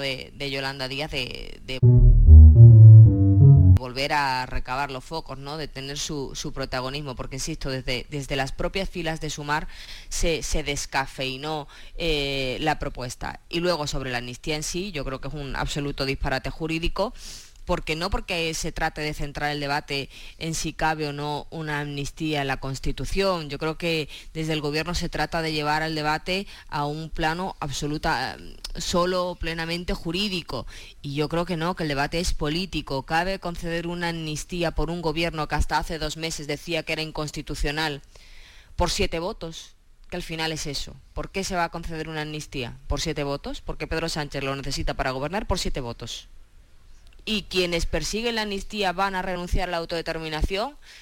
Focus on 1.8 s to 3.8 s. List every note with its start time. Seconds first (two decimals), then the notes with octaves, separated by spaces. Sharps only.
1.82 B2
1.97 D#1
2.26 D#2
2.55 A#2
2.70 A2
3.05 G2
3.40 C#3
3.56 F#2